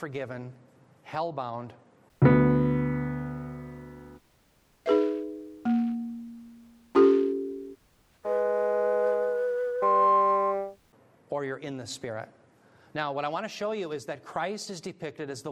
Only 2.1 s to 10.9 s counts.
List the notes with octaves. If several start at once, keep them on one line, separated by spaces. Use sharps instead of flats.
D2 B3
D#4 G#4 B4 E5
A#3
C#4 F4 G4 A4
G#3 B4
G3 C6